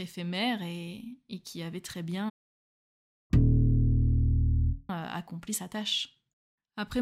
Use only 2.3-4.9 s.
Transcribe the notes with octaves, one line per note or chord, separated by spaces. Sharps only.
D#1